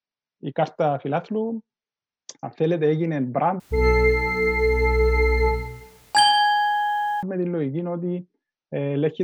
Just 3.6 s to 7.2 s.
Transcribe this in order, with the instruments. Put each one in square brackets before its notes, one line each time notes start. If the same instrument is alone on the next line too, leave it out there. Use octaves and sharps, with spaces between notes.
[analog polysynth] B1 A4 C7
[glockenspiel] G#5 G#6 G7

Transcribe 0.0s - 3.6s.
η κάρτα φιλάθλου, αν θέλετε, έγινε brand